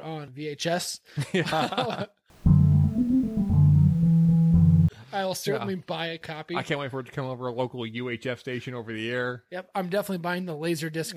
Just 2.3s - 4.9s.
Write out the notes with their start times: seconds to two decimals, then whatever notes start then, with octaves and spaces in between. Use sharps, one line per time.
2.46 F#2 D3 F#3
2.59 A3
2.71 G3
2.84 A3
2.98 B3
3.10 C4
3.23 A3
3.37 G3
3.49 F#2 D3 A3
3.63 G3
3.75 F#3
3.89 E3
4.03 E3
4.28 E3
4.54 F#2 D3 E3